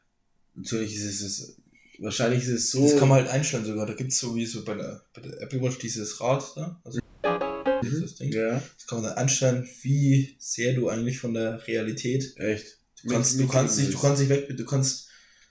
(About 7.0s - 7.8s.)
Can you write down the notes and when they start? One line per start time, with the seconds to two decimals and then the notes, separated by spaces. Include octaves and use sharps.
7.24 E3 F3 D4 G#4 D5
7.41 C#4 E4 G#4 C#5
7.66 C#4 C5